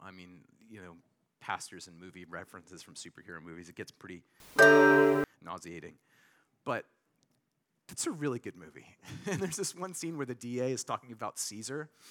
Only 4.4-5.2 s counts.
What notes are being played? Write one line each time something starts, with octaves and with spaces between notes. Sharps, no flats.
D3 G4 A4 C#5 E5 A#5 G6